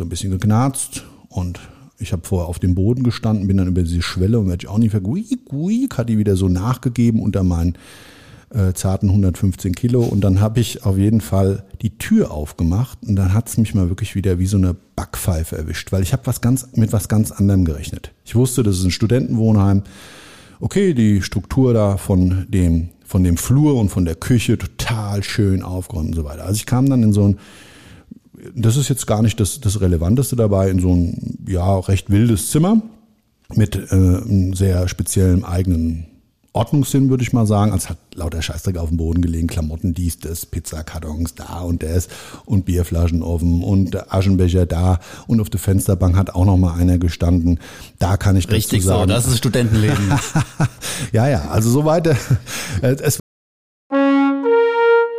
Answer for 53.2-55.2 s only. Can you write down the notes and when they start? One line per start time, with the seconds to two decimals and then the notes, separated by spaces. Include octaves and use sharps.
53.92 C#4
54.44 A#4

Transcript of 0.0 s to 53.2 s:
so ein bisschen geknarzt und ich habe vorher auf dem Boden gestanden, bin dann über diese Schwelle und werde ich auch nicht verguik, guik, hat die wieder so nachgegeben unter meinen äh, zarten 115 Kilo und dann habe ich auf jeden Fall die Tür aufgemacht und dann hat's mich mal wirklich wieder wie so eine Backpfeife erwischt, weil ich habe was ganz mit was ganz anderem gerechnet. Ich wusste, das ist ein Studentenwohnheim. Okay, die Struktur da von dem von dem Flur und von der Küche total schön aufgeräumt und so weiter. Also ich kam dann in so ein, das ist jetzt gar nicht das, das Relevanteste dabei, in so ein ja recht wildes Zimmer mit äh, einem sehr speziellen eigenen Ordnungssinn, würde ich mal sagen. als hat lauter Scheißdreck auf dem Boden gelegen, Klamotten, dies, das, Pizzakartons da und das und Bierflaschen offen und Aschenbecher da und auf der Fensterbank hat auch noch mal einer gestanden. Da kann ich Richtig dazu sagen, so, das ist Studentenleben. ja, ja, also soweit. äh, Es